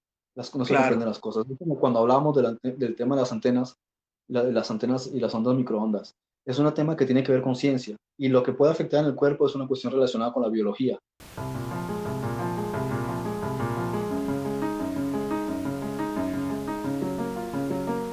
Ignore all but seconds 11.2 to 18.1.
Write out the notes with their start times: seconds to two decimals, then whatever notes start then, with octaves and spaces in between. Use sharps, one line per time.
11.37 C2
11.54 A#2
11.71 F3
11.89 G#3
12.05 C2
12.23 A#2
12.39 F3
12.57 G#3
12.74 C2
12.91 A#2
13.08 F3
13.25 G#3
13.43 C2
13.60 A#2
13.77 F3
13.93 G#3
14.10 F#2
14.28 C#3
14.45 G#3
14.62 D#4
14.79 F#2
14.96 C#3
15.13 G#3
15.31 D#4
15.48 F#2
15.65 C#3
15.82 G#3
15.99 D#4
16.16 F#2
16.33 C#3
16.50 G#3
16.68 D#4
16.84 C#3
17.02 F#3
17.18 A#3
17.36 F4
17.53 C#3
17.70 F#3
17.87 A#3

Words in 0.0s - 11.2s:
Las, no se comprenden las cosas. Es como cuando hablamos del tema de las antenas, la, de las antenas y las ondas microondas. Es un tema que tiene que ver con ciencia. Y lo que puede afectar en el cuerpo es una cuestión relacionada con la biología